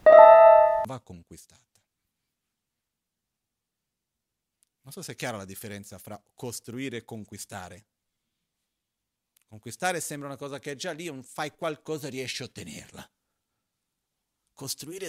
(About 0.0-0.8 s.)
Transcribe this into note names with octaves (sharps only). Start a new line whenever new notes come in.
D#5
E5
A5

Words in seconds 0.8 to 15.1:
va conquistata. Non so se è chiara la differenza fra costruire e conquistare. Conquistare sembra una cosa che è già lì, un fai qualcosa e riesci a ottenerla. Costruire